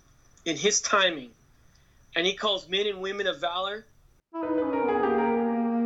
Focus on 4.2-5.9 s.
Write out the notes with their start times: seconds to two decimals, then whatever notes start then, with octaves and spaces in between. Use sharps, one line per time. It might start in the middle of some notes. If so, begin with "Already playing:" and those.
4.34 E4
4.43 D#4 B4
4.58 B4
4.63 C#4
4.73 A#4
4.83 B3
4.88 G#4
5.03 A#3 G4
5.18 A#4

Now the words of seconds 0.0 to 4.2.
in His timing, and He calls men and women of valor